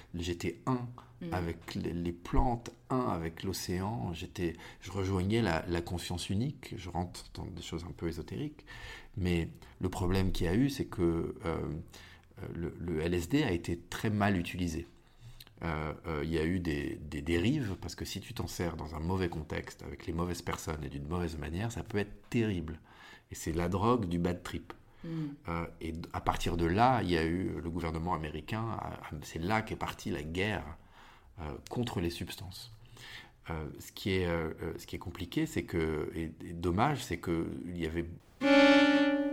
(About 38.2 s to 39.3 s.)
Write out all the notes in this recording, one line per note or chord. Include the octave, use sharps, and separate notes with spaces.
C#4 D4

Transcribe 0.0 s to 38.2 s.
j'étais un mm. avec les, plantes, un avec l'océan, j'étais, je rejoignais la, conscience unique, je rentre dans des choses un peu ésotériques, mais le problème qu'il y a eu, c'est que euh, euh, le LSD a été très mal utilisé. Euh, euh, il y a eu des, dérives, parce que si tu t'en sers dans un mauvais contexte, avec les mauvaises personnes et d'une mauvaise manière, ça peut être terrible. Et c'est la drogue du bad trip. Mm. Euh, et à partir de là, il y a eu le gouvernement américain, c'est là qu'est partie la guerre contre les substances. ce, qui est, ce qui est compliqué, c'est que, et, dommage, c'est qu'il y, avait,